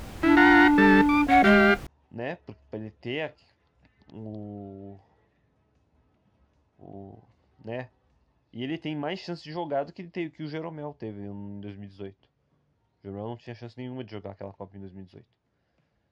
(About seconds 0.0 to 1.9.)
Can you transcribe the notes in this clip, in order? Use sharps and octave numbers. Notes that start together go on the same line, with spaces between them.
D4 E4
F4 F#5 A#5
G3 A4 A5
D6
C#4 F#5
G#3 G4 F5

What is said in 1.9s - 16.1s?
né? Para ele ter o, o, né? E ele tem mais chance de jogar do que ele teve que o Jeromel teve em 2018. O Jeromel não tinha chance nenhuma de jogar aquela Copa em 2018.